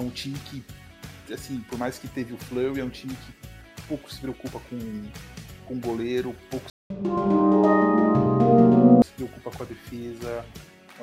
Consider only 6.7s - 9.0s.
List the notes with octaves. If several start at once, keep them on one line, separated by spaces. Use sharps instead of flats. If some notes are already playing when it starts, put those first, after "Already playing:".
G3
F4
G3
D#4
G#4
D#5
A3
F4
C3
A#3
F#3
B3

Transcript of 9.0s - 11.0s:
se preocupa com a defesa é